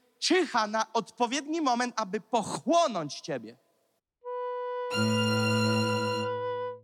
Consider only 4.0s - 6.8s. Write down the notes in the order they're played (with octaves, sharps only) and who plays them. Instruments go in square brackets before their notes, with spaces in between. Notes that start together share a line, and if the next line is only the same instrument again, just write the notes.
[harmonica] B4
[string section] A2 F6